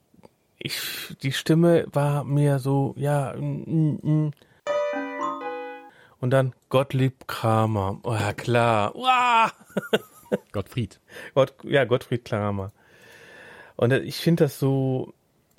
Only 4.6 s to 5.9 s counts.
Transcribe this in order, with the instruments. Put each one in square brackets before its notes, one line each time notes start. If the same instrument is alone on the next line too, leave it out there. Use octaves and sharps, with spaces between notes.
[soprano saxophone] B4 [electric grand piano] D5 [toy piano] D#6
[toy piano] C#4
E4 C6 D#6
[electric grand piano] B4 [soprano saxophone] G#5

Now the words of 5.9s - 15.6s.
und dann Gottlieb Kramer. Oh ja, klar. Uah! Gottfried. Gott, ja, Gottfried Kramer. Und äh, ich finde das so,